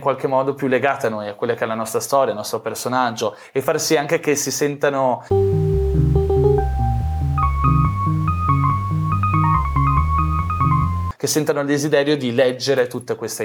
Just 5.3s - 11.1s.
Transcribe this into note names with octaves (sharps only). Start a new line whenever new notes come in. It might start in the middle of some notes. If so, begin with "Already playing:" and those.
G2 G4
D#3
C#2
C3 D#3
D#2 G4
G4
C#3
G#4
C2 G5
A#2
D#2
C#3
D#6
C#2 C#6
C3 D#3 D#6
G2 C#6
D#3
F2 D#6
C#3 C#6
C6
G2 C#6
D#3
G2 D#6
D#6
D#3 C#6
A#5
C#2 C6
C#6
C#3 C6
D#6
D#2 C#6
D#3 D#6
F2 C#6
D#6
C3 D#3 C#6
C6
F2